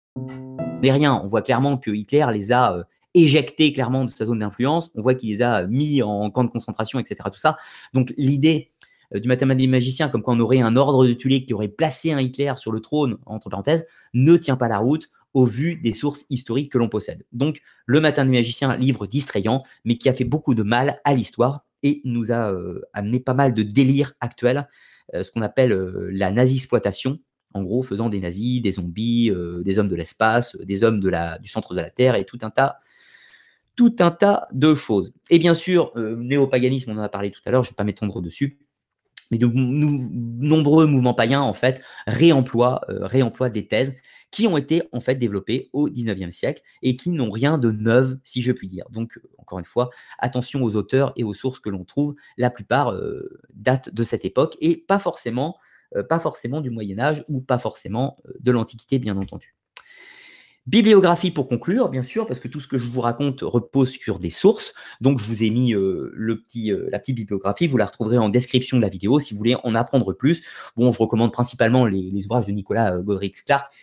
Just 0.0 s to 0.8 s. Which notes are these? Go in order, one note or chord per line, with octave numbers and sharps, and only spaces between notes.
C3
E3 B3 E5